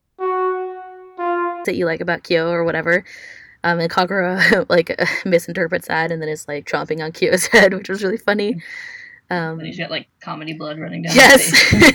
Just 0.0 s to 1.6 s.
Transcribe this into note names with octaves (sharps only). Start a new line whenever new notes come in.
F#4
F4